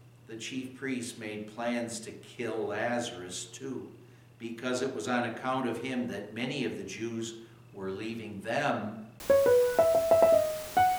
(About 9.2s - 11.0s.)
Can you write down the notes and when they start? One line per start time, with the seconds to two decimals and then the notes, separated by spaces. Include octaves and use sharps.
9.30 C#5
9.46 B4
9.79 E5
9.95 E5
10.11 E5
10.22 E5
10.32 D#5
10.77 F#5